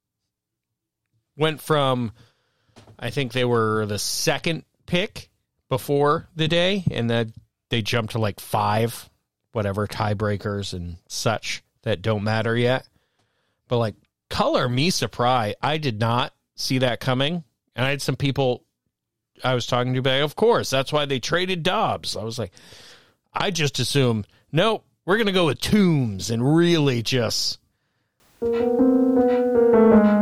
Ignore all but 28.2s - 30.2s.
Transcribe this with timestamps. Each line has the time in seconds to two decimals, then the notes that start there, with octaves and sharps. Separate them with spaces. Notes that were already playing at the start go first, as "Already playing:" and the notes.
28.42 A#3
28.60 B3
28.79 C4
29.16 B3
29.55 A#3
29.73 A3
29.92 G#3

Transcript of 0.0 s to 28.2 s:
Went from, I think they were the second pick before the day, and then they jumped to like five, whatever tiebreakers and such that don't matter yet. But like, color me surprised. I did not see that coming, and I had some people I was talking to, but of course that's why they traded Dobbs. I was like, I just assumed, nope, we're gonna go with Tombs and really just